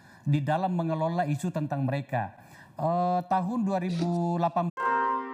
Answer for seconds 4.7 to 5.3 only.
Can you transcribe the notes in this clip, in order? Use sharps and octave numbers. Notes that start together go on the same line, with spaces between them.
A#3 C4 G4 C5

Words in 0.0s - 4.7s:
di dalam mengelola isu tentang mereka. Uh, tahun 2018